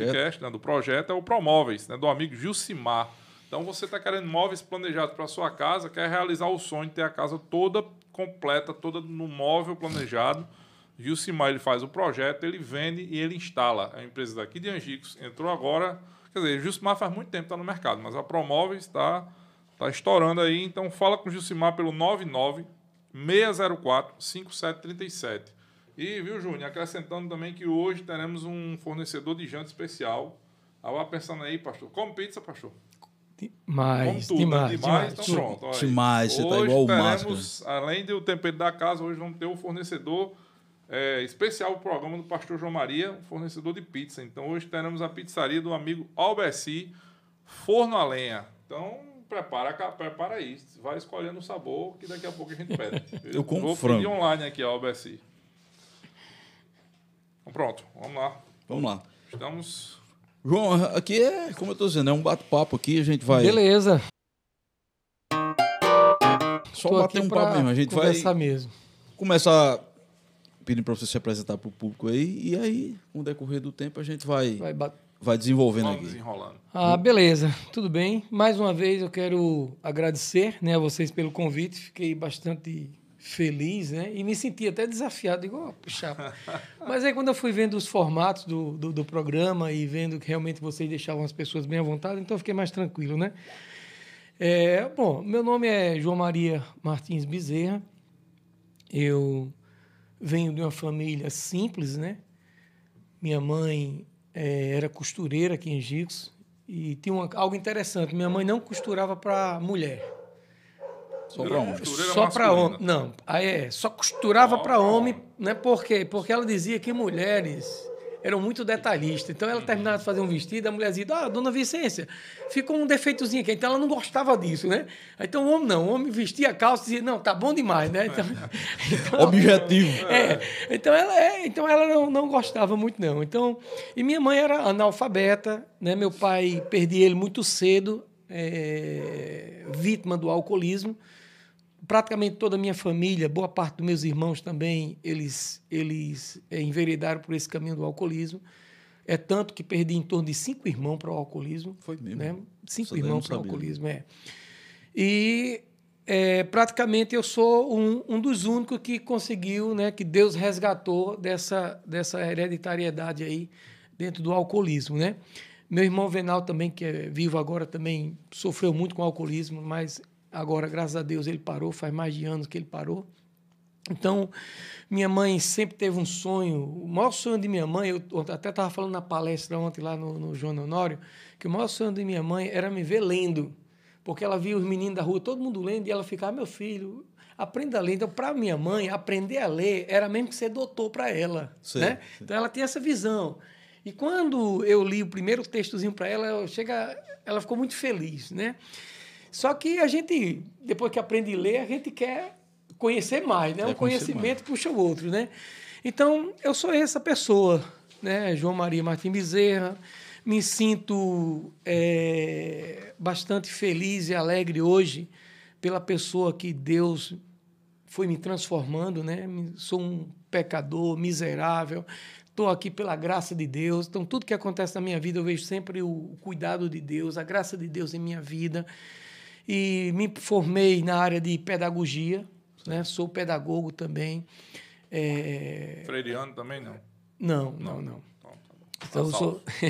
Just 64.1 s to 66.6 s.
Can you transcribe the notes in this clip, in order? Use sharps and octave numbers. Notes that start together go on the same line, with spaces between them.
D#3
F5 G5
F3 G3 A#4 B4
C3 D#3 F#3 A#3 G#4
D#3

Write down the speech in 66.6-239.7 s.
Só Tô bater um papo mesmo, a gente vai- conversar mesmo. começar pedindo para você se apresentar para o público aí, e aí, com o decorrer do tempo, a gente vai, Vai bat- vai desenvolvendo vamos aqui. desenrolando. Ah, beleza. Tudo bem. Mais uma vez eu quero agradecer né, a vocês pelo convite. Fiquei bastante feliz, né? E me senti até desafiado, igual, puxa. Mas aí quando eu fui vendo os formatos do, do, do programa e vendo que realmente vocês deixavam as pessoas bem à vontade, então eu fiquei mais tranquilo, né? É, bom, meu nome é João Maria Martins Bezerra. Eu venho de uma família simples, né? Minha mãe eh, era costureira aqui em Gicos e tinha uma- algo interessante. Minha mãe não costurava para mulher. Só para um. Costureira Só para homem. Não, aí é, só costurava para homem, homem. né? Por quê? Porque ela dizia que mulheres eram muito detalhistas. Então ela terminava de fazer um vestido, a mulher dizia: "Ah, dona Vicência, ficou um defeitozinho aqui". Então ela não gostava disso, né? Então o homem não, o homem vestia a calça e dizia: "Não, tá bom demais", né? Então, então- Objetivo. é, então ela, é, então ela não, não gostava muito, não. Então, e minha mãe era analfabeta, né? Meu pai perdi ele muito cedo, é, vítima do alcoolismo. Praticamente toda a minha família, boa parte dos meus irmãos também, eles, eles é, enveredaram por esse caminho do alcoolismo. É tanto que perdi em torno de cinco irmãos para o alcoolismo. Foi mesmo? Né? Cinco eu irmãos para o alcoolismo, é. E é, praticamente eu sou um, um dos únicos que conseguiu, né, que Deus resgatou dessa, dessa hereditariedade aí dentro do alcoolismo, né? Meu irmão Venal também, que é vivo agora, também sofreu muito com alcoolismo, mas agora, graças a Deus, ele parou, faz mais de anos que ele parou. Então, minha mãe sempre teve um sonho. O maior sonho de minha mãe, eu até estava falando na palestra ontem lá no, no João Honório, que o maior sonho de minha mãe era me ver lendo. Porque ela via os meninos da rua, todo mundo lendo, e ela ficava, meu filho, aprenda a ler. Então, para minha mãe, aprender a ler era mesmo que ser doutor para ela. Sei, né? sei. Então, ela tinha essa visão. E quando eu li o primeiro textozinho para ela, eu chega, ela ficou muito feliz, né? Só que a gente, depois que aprende a ler, a gente quer conhecer mais, né? Quer Um conhecimento puxa o outro, né? Então, eu sou essa pessoa, né? João Maria Martins Bezerra. Me sinto é, bastante feliz e alegre hoje pela pessoa que Deus foi me transformando, né? Sou um pecador miserável. Estou aqui pela graça de Deus. Então, tudo que acontece na minha vida, eu vejo sempre o cuidado de Deus, a graça de Deus em minha vida. E me formei na área de pedagogia, né? Sou pedagogo também. É, Freiriano também não. Não, não, não. Então, tá. Então, eu Tá sou.